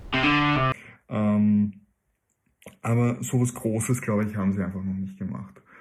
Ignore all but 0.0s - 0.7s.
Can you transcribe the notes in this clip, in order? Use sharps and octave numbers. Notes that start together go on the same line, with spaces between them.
C3
D3
C3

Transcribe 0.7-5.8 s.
Ähm, aber sowas Großes, glaube ich, haben sie einfach noch nicht gemacht.